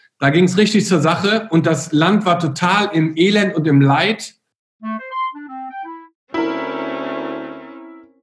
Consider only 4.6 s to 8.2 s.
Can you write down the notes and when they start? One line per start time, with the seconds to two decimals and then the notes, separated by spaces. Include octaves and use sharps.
4.83 A3
5.00 C5
5.12 C6
5.35 D4
5.48 C4
5.71 G5
5.85 E4
6.34 D2 C4 C#4 E4 A#4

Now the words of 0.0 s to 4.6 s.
Da ging es richtig zur Sache und das Land war total im Elend und im Leid.